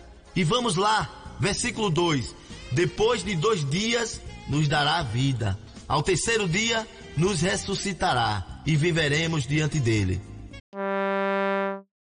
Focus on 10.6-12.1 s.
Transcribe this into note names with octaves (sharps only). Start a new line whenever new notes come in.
G3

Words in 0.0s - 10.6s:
E vamos lá, versículo 2: Depois de dois dias nos dará vida, ao terceiro dia nos ressuscitará e viveremos diante dele.